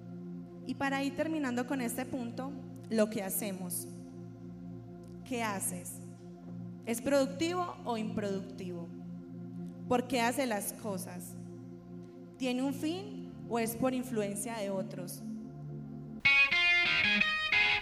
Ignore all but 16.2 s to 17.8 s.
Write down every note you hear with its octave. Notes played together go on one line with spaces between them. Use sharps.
C#4
F4
D#4 F5
G#3 G#5
D#5
B3 G#4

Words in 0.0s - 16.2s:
Y para ir terminando con este punto, lo que hacemos. ¿Qué haces? ¿Es productivo o improductivo? ¿Por qué hace las cosas? ¿Tiene un fin o es por influencia de otros?